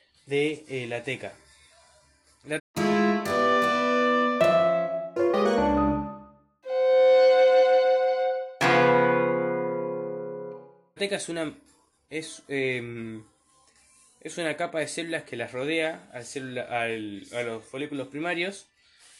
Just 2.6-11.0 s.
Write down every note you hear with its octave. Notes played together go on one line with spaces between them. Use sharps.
G#3 A3 E4 F4
B3 E4 G4 B4 D5
B3 E4
F3 C#4 E5
F4 B4 C#5
G#3 G4 D#5
A#3 C#6 F#6
C#2 D4
D#6
C5 F#5
C#3 F3 B3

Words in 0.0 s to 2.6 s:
de eh, la teca. La